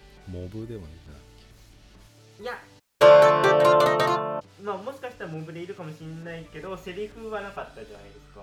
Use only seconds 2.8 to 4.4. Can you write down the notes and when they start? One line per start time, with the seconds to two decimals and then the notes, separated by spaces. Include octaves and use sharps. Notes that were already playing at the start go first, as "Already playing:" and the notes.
3.01 D3 F3 A3 F4
3.22 A4
3.44 G4
3.60 D#4
3.65 F4
3.80 D4
3.86 D#4
4.00 D#4
4.07 F4